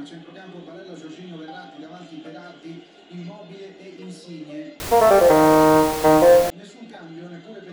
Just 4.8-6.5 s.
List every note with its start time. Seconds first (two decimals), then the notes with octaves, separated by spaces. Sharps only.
4.92 A#3
5.01 A3
5.11 G3
5.21 F3
5.30 D#3
6.04 D#3
6.22 F3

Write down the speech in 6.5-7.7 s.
Nessun cambio neppure per